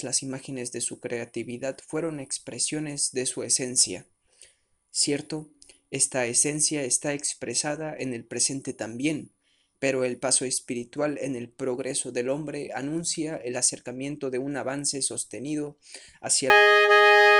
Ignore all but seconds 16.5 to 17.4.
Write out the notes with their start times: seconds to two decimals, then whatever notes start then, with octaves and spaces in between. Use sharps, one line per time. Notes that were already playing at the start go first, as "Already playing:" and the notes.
Already playing: G#4 D#5 G#5
16.88 G#4 D#5 G#5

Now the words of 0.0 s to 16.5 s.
las imágenes de su creatividad fueron expresiones de su esencia. Cierto, esta esencia está expresada en el presente también, pero el paso espiritual en el progreso del hombre anuncia el acercamiento de un avance sostenido hacia